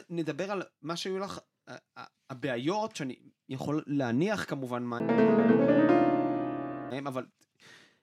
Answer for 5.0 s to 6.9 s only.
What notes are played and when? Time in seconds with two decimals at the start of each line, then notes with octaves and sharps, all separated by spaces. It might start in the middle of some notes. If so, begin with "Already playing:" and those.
Already playing: C3 E3 A3
5.09 A#3
5.18 A3
5.28 G#3
5.38 A#3
5.48 C3 E3 A3
5.59 C#4
5.68 D4
5.78 D#4
5.89 F4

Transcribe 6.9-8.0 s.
הם, אבל